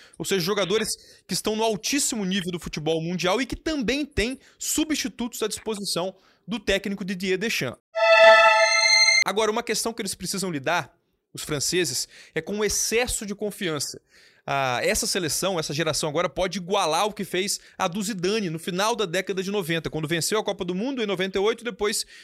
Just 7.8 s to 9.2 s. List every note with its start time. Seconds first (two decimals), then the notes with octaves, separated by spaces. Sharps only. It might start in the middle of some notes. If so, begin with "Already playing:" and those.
7.93 E5 A5
8.47 C7